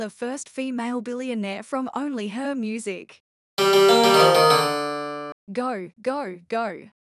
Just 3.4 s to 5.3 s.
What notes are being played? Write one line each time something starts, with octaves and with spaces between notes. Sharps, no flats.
G3
G3
A#3
G3
D#3
F3
D#3
D3